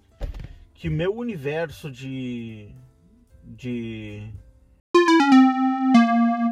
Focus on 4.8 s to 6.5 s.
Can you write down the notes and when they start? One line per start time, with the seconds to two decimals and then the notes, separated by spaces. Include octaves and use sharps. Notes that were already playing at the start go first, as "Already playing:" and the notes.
4.94 F4
5.08 E4
5.20 C#4
5.32 C4
5.94 A#3